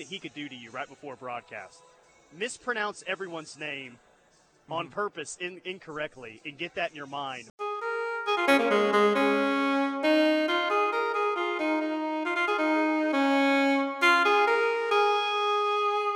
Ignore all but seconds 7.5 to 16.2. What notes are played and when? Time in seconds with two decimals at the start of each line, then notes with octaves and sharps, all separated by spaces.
7.60 G#4
7.81 A#4
8.27 G#4
8.37 F4
8.48 C#4
8.59 A#3
8.70 G#3
8.93 G#3
9.15 C#4
10.03 D#4
10.48 F4
10.70 G#4
10.92 A#4
11.14 G#4
11.36 F4
11.59 D#4
11.81 D#4
12.26 F4
12.36 F4
12.48 G#4
12.58 D#4
13.13 C#4
14.02 F4
14.25 G#4
14.47 A#4
14.91 G#4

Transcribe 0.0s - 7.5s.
that he could do to you right before a broadcast. Mispronounce everyone's name on Mm-hmm. purpose in, incorrectly and get that in your mind